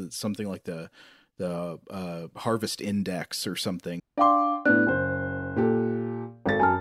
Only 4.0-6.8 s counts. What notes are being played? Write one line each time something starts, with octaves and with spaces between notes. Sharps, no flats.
D4 D5 F5 G5 C6 D6
A2 B3 D4 F#6
F#1 C5
A#2 G4 A4
G#1 A4 A6
F#2 G#5 A5 F6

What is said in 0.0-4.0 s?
It's something like the the uh, harvest index or something.